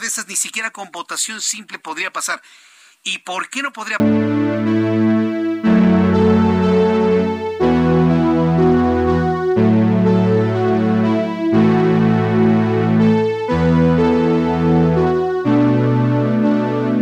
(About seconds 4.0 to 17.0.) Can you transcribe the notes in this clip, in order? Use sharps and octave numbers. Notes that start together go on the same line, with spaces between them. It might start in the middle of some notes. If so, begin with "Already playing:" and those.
Already playing: A2 A3 D4
E4
F#2 F#3 A3 E4
A4
A4
A4
E2 E3 B3 F#4
E4
F#4
F#4
A2 F#3 A3
A4
F#4
E4
A2 E3 A3 F#4
A4
E2 E3 B3 B4
A4
F#4
B2 A3 D4
D4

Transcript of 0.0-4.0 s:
de esas ni siquiera con votación simple podría pasar. ¿Y por qué no podría